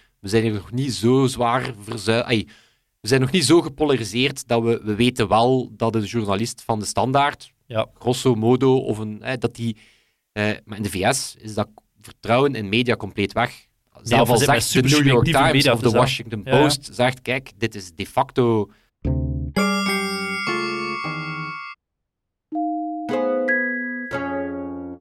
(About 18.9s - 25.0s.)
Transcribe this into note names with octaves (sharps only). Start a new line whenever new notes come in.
D2 C3
G3 G#4 C#5 D5 D6 F6 C7
F#2 G4 C7 C#7
C#2 A3 F4 C#6
E2 D#3
D#4 F5
B3 G#4 C5
G#6 B6
F2 C#4 G#4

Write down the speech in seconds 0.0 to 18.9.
We zijn hier nog niet zo zwaar verzuild... We zijn nog niet zo gepolariseerd dat we, we weten wel dat een journalist van de standaard, Ja, grosso modo, of een, dat die... eh, maar in de VS is dat vertrouwen in media compleet weg. of Zelf we al zegt de New York Times of de. Washington. Post, zegt, kijk, dit is de facto